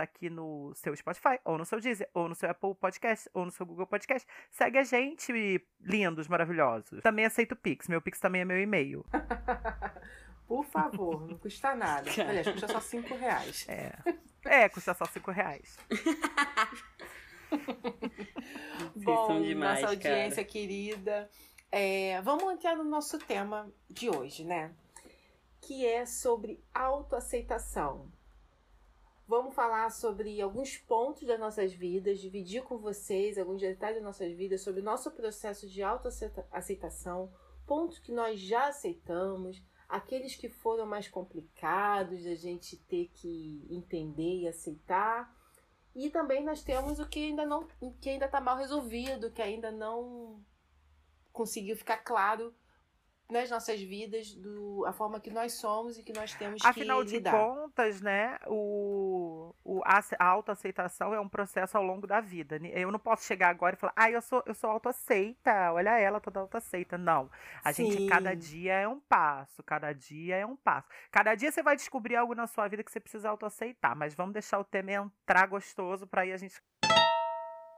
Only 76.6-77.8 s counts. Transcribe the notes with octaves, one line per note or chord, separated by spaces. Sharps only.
A5
E5
A#5